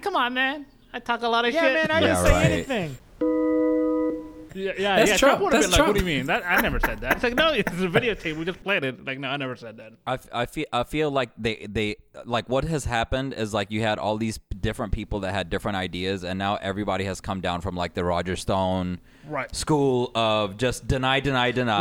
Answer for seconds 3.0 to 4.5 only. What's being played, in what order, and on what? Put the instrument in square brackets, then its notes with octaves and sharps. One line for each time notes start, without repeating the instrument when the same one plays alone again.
[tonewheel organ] D#4 B4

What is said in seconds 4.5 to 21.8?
Yeah, yeah, That's yeah. Trump. would have That's been like, "What do Trump." you mean? That I never said that." It's like, no, it's a videotape. We just played it. Like, no, I never said that. I, f- I feel I feel like they they like what has happened is like you had all these different people that had different ideas and now everybody has come down from like the Roger Stone Right. school of just deny deny deny.